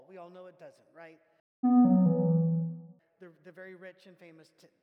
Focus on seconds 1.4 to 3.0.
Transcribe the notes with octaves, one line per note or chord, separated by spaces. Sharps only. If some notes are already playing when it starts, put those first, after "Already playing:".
B3
F#3
E3